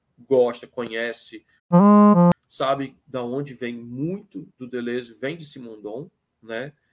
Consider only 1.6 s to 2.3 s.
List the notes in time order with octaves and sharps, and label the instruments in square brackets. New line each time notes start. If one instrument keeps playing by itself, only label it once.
[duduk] F3
G#3
F3